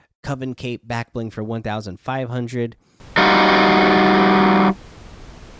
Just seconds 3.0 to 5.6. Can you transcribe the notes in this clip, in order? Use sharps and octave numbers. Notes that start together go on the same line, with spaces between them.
G3 D#4 F4 F#4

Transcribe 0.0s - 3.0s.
coven cape backbling for 1500